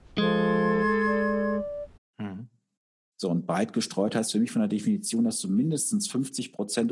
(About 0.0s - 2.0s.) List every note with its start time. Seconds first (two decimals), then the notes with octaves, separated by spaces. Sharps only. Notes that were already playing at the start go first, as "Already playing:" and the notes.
0.18 F3 G#3 A4 C6 G#6
1.07 D5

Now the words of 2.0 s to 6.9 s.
Mhm. So, und breit gestreut heißt für mich von der Definition, dass du mindestens 50 Prozent